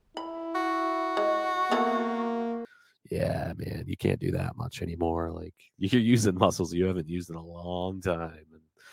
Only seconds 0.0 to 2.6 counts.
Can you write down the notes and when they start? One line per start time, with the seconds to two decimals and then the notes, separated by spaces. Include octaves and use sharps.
0.17 E4 B5
0.55 F#4
1.17 G#3
1.71 A#3 B3 E4 A4